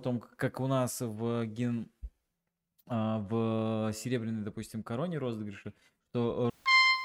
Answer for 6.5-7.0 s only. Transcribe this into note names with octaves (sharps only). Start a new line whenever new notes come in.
C6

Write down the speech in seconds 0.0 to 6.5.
том, как у нас в ген а, в серебряной, допустим, короне розыгрыше, что